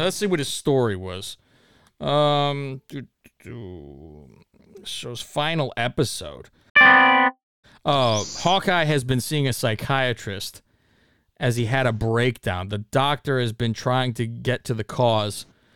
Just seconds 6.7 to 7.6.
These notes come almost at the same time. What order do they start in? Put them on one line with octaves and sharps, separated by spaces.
D5 C4 B3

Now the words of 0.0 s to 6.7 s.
Let's see what his story was. Um, do, do, show's final episode.